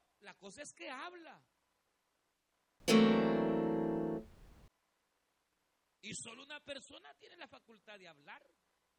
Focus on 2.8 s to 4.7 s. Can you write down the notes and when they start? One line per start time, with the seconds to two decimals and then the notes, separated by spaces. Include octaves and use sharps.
2.88 E3 F#3 A3 A#3 C4 D4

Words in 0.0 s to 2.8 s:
la cosa es que habla.